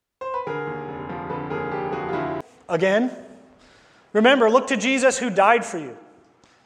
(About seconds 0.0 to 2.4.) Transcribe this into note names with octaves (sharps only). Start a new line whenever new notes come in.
C5
B4
D3 G#4 A#4
D#2
F1
F3
D3 A4 B4
D#2 G#4 A#4
F1 G4 A4
F3 F#4 G#4
F4
D3 E4 F#4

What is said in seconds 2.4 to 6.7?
again, remember, look to Jesus who died for you.